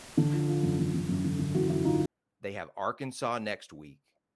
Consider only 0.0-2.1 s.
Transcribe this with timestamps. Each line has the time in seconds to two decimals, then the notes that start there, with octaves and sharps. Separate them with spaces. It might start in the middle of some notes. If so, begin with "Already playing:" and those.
0.17 D3
0.33 F3
0.48 F3
0.63 F#2
0.79 D3
0.94 D3
1.09 F#2
1.24 D3
1.39 D3
1.54 F#2 E4 F#4
1.69 F#2 E4 F#4
1.85 D3 D#4 F4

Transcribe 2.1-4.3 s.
They have Arkansas next week.